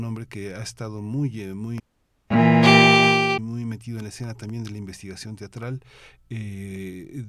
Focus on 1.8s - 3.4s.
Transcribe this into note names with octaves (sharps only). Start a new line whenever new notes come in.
A#2 E3
G4